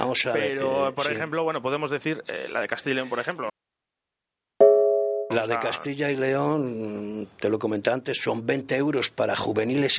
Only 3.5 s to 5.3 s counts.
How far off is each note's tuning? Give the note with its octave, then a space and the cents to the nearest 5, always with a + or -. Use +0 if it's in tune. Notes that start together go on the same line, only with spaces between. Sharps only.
G#4 +0 C#5 +0 E5 +0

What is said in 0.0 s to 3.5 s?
Vamos a ver, pero, eh, por sí. ejemplo, bueno, podemos decir eh, la de Castilla y León, por ejemplo.